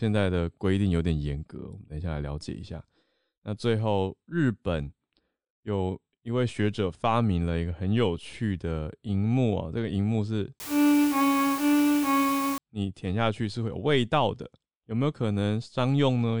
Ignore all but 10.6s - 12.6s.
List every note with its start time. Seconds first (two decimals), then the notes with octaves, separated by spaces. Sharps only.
10.68 D4
11.14 C#4
11.60 D4
12.05 C#4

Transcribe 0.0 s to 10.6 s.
现在的规定有点严格，我们等一下来了解一下。那最后，日本有一位学者发明了一个很有趣的荧幕啊，这个荧幕是。